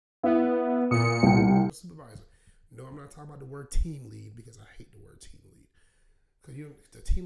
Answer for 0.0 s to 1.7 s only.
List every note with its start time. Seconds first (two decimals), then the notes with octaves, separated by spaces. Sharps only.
0.23 B3 E4
0.91 A#2 D#6 C#7
1.23 C2 G5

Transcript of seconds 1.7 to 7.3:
or supervisor. No, I'm not talking about the word team lead because I hate the word team lead. Because you the team